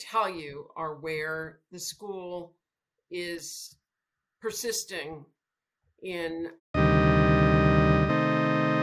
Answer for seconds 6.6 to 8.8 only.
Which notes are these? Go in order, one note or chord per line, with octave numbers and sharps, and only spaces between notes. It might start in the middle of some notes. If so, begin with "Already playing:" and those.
D2 C3 D#3 G3 D#5
C3 D#3 A3 C4 D#4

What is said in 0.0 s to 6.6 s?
tell you are where the school is persisting in